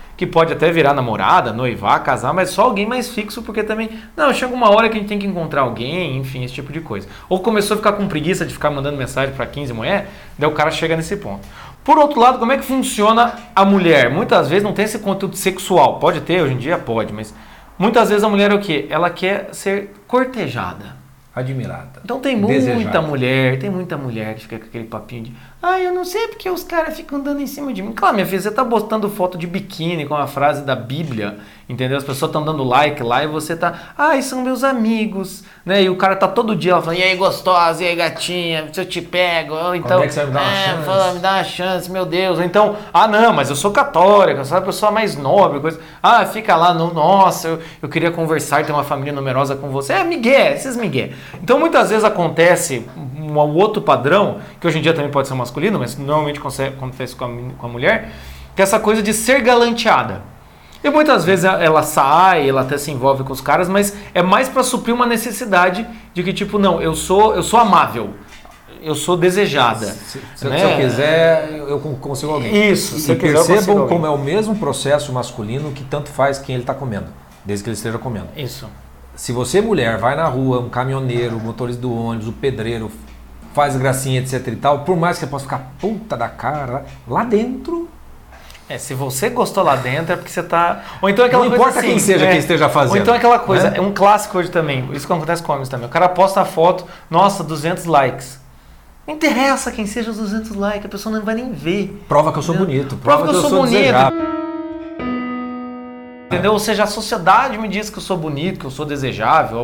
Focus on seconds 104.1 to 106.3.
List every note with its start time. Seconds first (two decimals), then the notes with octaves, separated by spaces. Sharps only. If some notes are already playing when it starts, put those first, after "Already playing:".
Already playing: E4
104.19 D#4
104.99 B3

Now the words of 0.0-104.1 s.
que pode até virar namorada, noivar, casar, mas só alguém mais fixo, porque também. Não, chega uma hora que a gente tem que encontrar alguém, enfim, esse tipo de coisa. Ou começou a ficar com preguiça de ficar mandando mensagem para 15 mulheres, daí o cara chega nesse ponto. Por outro lado, como é que funciona a mulher? Muitas vezes não tem esse conteúdo sexual. Pode ter, hoje em dia pode, mas muitas vezes a mulher é o quê? Ela quer ser cortejada. Admirada. Então tem muita Desejada. mulher, tem muita mulher que fica com aquele papinho de ah, eu não sei porque os caras ficam dando em cima de mim. Claro, minha filha, você tá postando foto de biquíni com a frase da Bíblia, entendeu? As pessoas estão dando like lá e você tá, ai, são meus amigos, né? E o cara tá todo dia falando, e aí, gostosa, e aí, gatinha, se eu te pego, ou então, é que você vai me dar uma é, chance?" fala, me dá uma chance, meu Deus. Ou então, ah, não, mas eu sou católica, eu sou a pessoa mais nobre, coisa. Ah, fica lá no, nossa, eu, eu queria conversar, ter uma família numerosa com você. É, migué, esses migué. Então, muitas vezes acontece um outro padrão, que hoje em dia também pode ser masculino, mas normalmente acontece com a, com a mulher, que é essa coisa de ser galanteada. E muitas vezes ela- sai, ela até se envolve com os caras, mas é mais pra suprir uma necessidade de que tipo, não, eu sou, eu sou amável. Eu sou desejada. Se, se- né? se eu quiser, eu consigo alguém. Isso, se e percebam como é o mesmo processo masculino que tanto faz quem ele está comendo, desde que ele esteja comendo. Isso. Se você, mulher, vai na rua, um caminhoneiro, motorista do ônibus, o pedreiro, faz gracinha, etc e tal, por mais que você possa ficar puta da cara, lá dentro, É, se você gostou lá dentro é porque você tá. Ou então é aquela Não coisa importa assim, quem seja é, quem esteja fazendo, Ou então é aquela coisa, né? é um clássico hoje também. Isso que acontece com homens também. O cara posta a foto, nossa, 200 likes. Não interessa quem seja os 200 likes, a pessoa não vai nem ver. prova que eu sou Entendeu? bonito. Prova que eu sou, bonito, desejável.